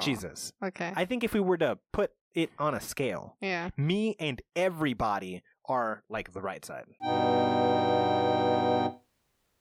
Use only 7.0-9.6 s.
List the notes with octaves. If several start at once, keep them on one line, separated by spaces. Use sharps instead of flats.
G2 B2 B3 D#4 G5